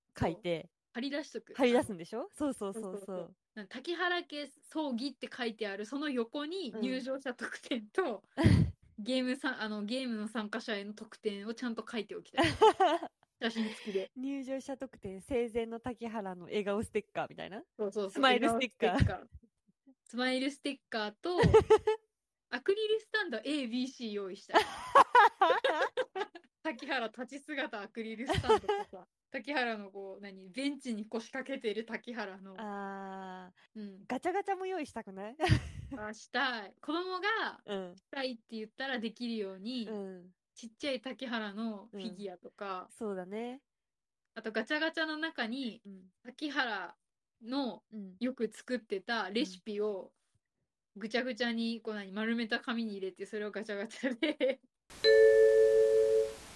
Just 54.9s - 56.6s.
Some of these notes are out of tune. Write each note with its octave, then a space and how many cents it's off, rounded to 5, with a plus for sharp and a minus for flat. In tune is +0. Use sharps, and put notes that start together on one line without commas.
A4 +0 C#5 +0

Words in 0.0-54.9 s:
書いて、貼り出しとく。貼り出すんでしょ？そうそうそうそう滝原家葬儀って書いてある、その横にうん入場者特典と、ゲームさん、あの、ゲームの参加者への特典をちゃんと書いておきたい。写真付きで。入場者特典、生前の竹原の笑顔ステッカーみたいな？そうそう。スマイルステッカースマイルステッカーと、アクリルスタンド A、B、C 用意したい。滝原立ち姿アクリルスタンドとさ、滝原のこう、何、ベンチに腰掛けてる滝原の、あー、うん、ガチャガチャも用意したくない？あしたい。子供がうん。したいって言ったらできるように、うん。ちっちゃい滝原のフィギュアとか、そうだね。あとガチャガチャの中にうん。滝原のうん。よく作ってたレシピをぐちゃぐちゃにこう何丸めた紙に入れてそれをガチャガチャで